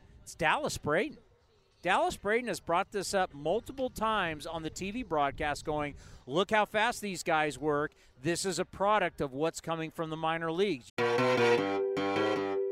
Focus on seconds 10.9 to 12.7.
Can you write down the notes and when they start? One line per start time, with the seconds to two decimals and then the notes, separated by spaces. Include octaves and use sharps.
10.98 A#2
11.18 B2
11.37 A#2
11.58 G2
11.97 G2
12.16 G#2
12.36 G2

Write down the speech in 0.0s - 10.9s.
it's dallas braden Dallas Braden has brought this up multiple times on the TV broadcast, going, Look how fast these guys work. This is a product of what's coming from the minor leagues.